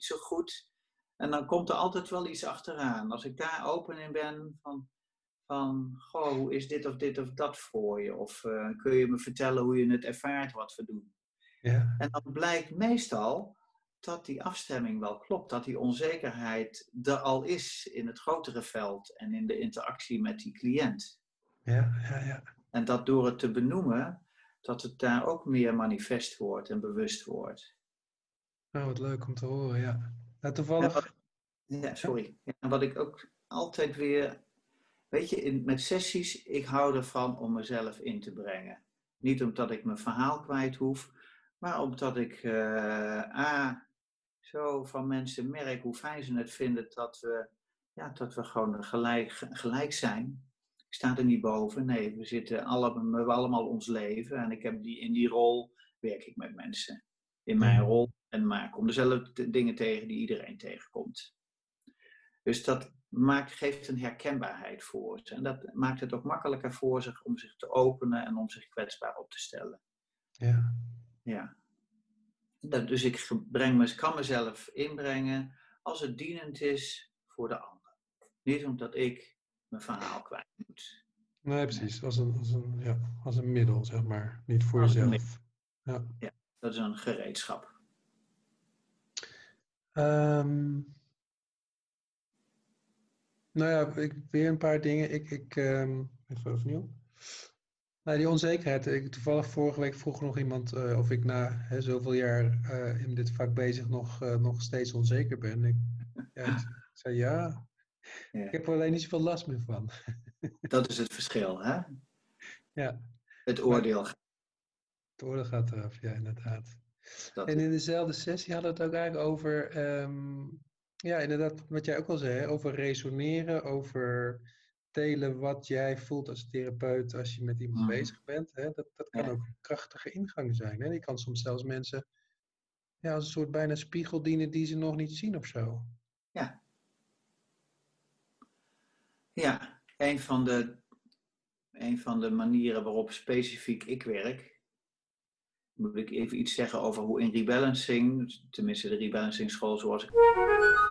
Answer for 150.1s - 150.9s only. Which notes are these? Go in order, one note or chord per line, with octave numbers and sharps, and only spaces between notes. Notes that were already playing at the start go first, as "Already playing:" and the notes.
A#4
F#4
G#4
F#6
D#6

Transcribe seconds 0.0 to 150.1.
zo goed. En dan komt er altijd wel iets achteraan. Als ik daar open in ben van, van goh, hoe is dit of dit of dat voor je? Of uh, kun je me vertellen hoe je het ervaart wat we doen? Ja. En dan blijkt meestal dat die afstemming wel klopt, dat die onzekerheid er al is in het grotere veld en in de interactie met die cliënt. Ja, ja, ja. En dat door het te benoemen, dat het daar ook meer manifest wordt en bewust wordt. Nou, wat leuk om te horen, ja. Nou, toevallig... Ja, wat, ja sorry. Ja, wat ik ook altijd weer... Weet je, in, met sessies, ik hou ervan om mezelf in te brengen. Niet omdat ik mijn verhaal kwijt hoef, maar omdat ik uh, A, zo van mensen merk hoe fijn ze het vinden dat we, ja, dat we gewoon gelijk, gelijk zijn. Ik sta er niet boven. Nee, we zitten allemaal, we hebben allemaal ons leven. En ik heb die, in die rol werk ik met mensen. In mijn rol. En maar ik kom dezelfde dingen tegen die iedereen tegenkomt. Dus dat maakt, geeft een herkenbaarheid voor ze. En dat maakt het ook makkelijker voor zich om zich te openen en om zich kwetsbaar op te stellen. Ja. Ja. Dat, dus ik breng, kan mezelf inbrengen als het dienend is voor de ander. Niet omdat ik mijn verhaal kwijt moet. Nee, precies. Als een, als een, ja, als een middel, zeg maar. Niet voor jezelf. Ja. ja, dat is een gereedschap. Um, nou ja, ik, weer een paar dingen. Ik, ik um, even overnieuw. Nou, die onzekerheid. Ik, toevallig vorige week vroeg nog iemand uh, of ik na hè, zoveel jaar uh, in dit vak bezig nog, uh, nog steeds onzeker ben. Ik, ja, ik zei ja. ja. Ik heb er alleen niet zoveel last meer van. Dat is het verschil, hè? Ja. Het oordeel. Het oordeel gaat eraf, ja, inderdaad. Dat en in dezelfde sessie hadden we het ook eigenlijk over, um, ja, inderdaad, wat jij ook al zei, over resoneren, over delen wat jij voelt als therapeut als je met iemand mm. bezig bent. Hè? Dat, dat kan ja. ook een krachtige ingang zijn. Hè? Die kan soms zelfs mensen ja, als een soort bijna spiegel dienen die ze nog niet zien of zo. Ja. Ja, een van de, een van de manieren waarop specifiek ik werk, moet ik even iets zeggen over hoe in rebalancing, tenminste de rebalancing school zoals ik